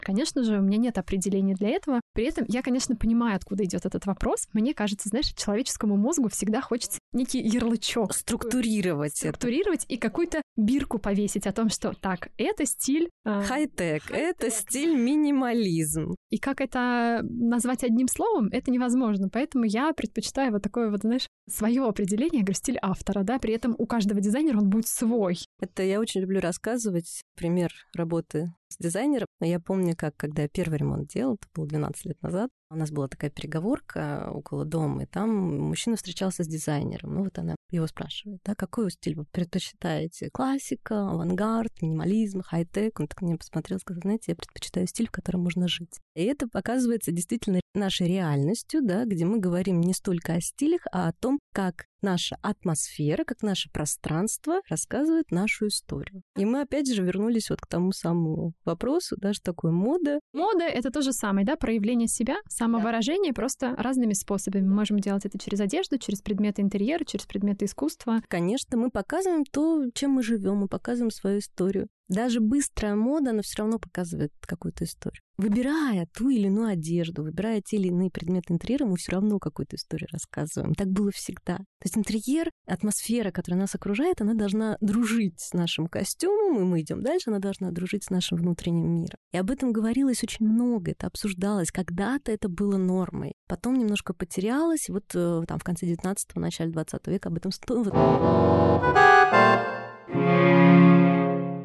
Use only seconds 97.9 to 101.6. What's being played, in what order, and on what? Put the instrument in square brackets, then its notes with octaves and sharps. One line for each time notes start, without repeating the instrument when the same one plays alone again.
[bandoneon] D#2 A2 C3 E3
F#2 A#2 E3
D2 B4
G4 G#4 F#5 G#5 F#6
A#2 G3 A3 C5 F5 A5
[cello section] C#3 F3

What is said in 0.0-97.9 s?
Конечно же, у меня нет определения для этого. При этом я, конечно, понимаю, откуда идет этот вопрос. Мне кажется, знаешь, человеческому мозгу всегда хочется некий ярлычок. Структурировать. Структурировать это. и какую-то бирку повесить о том, что так, это стиль... Э, хай-тек, хай это стиль минимализм. И как это назвать одним словом, это невозможно. Поэтому я предпочитаю вот такое вот, знаешь, свое определение, я говорю, стиль автора, да, при этом у каждого дизайнера он будет свой. Это я очень люблю рассказывать. Пример работы с дизайнером. Я помню, как когда я первый ремонт делал, это было 12 лет назад, у нас была такая переговорка около дома, и там мужчина встречался с дизайнером. Ну вот она его спрашивает, да, какой стиль вы предпочитаете? Классика, авангард, минимализм, хай-тек? Он так на меня посмотрел, сказал, знаете, я предпочитаю стиль, в котором можно жить. И это показывается действительно нашей реальностью, да, где мы говорим не столько о стилях, а о том, как наша атмосфера, как наше пространство рассказывает нашу историю. И мы опять же вернулись вот к тому самому вопросу, да, что такое мода. Мода— это то же самое, да, проявление себя, самовыражение да. просто разными способами. Мы можем делать это через одежду, через предметы интерьера, через предметы искусства. Конечно, мы показываем то, чем мы живем, мы показываем свою историю. Даже быстрая мода, она все равно показывает какую-то историю. Выбирая ту или иную одежду, выбирая те или иные предметы интерьера, мы все равно какую-то историю рассказываем. Так было всегда. То есть интерьер, атмосфера, которая нас окружает, она должна дружить с нашим костюмом, и мы идем дальше, она должна дружить с нашим внутренним миром. И об этом говорилось очень много, это обсуждалось. Когда-то это было нормой. Потом немножко потерялось, вот э, там в конце 19-го, начале 20 века об этом снова